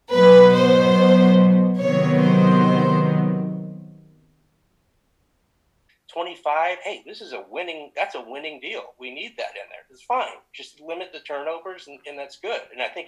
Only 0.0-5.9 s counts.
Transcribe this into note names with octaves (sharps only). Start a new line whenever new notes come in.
B2 F#3 B3 B4
C5
C3 D#3 F#3 B3 C#5
C5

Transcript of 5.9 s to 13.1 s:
25 hey this is a winning that's a winning deal we need that in there it's fine just limit the turnovers and, and that's good and i think